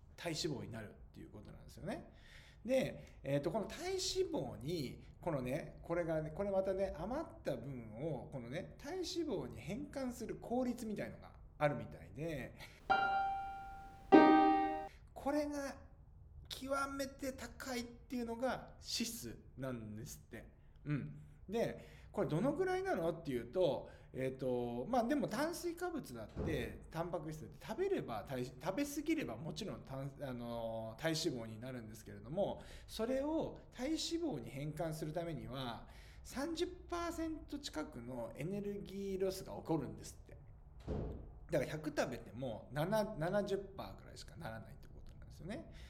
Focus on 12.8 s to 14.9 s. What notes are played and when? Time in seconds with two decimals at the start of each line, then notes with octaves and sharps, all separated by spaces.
12.90 G5 F6
14.12 D#4 G4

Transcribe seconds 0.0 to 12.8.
体脂肪になるっていうことなんですよね。で、えー、とこの体脂肪にこのねこれがねこれまたね余った分をこのね体脂肪に変換する効率みたいのがあるみたいで